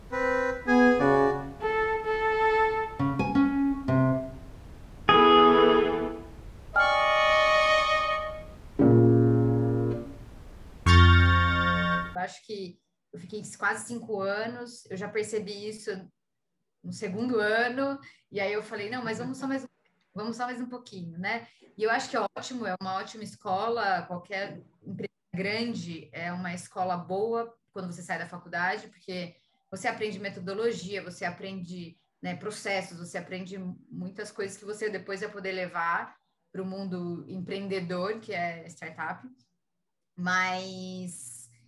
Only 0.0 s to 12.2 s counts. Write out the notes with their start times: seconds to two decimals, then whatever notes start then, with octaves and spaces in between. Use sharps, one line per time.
0.12 C4 B4
0.67 B3 G#4 G#5
1.00 C#3 F#4 D5
1.62 A4
2.06 A4
2.99 C#3
3.19 G#5
3.35 C#4
3.88 C3
5.09 E3 B3 G#4 A4
6.76 D5 D#5 G5 G#5 C#6 F6
8.79 A#2 C#3
10.86 F2 C#6 F6 G6 A6 A#6